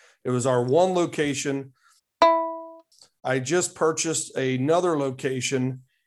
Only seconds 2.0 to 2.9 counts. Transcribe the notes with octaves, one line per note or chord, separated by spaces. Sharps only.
E4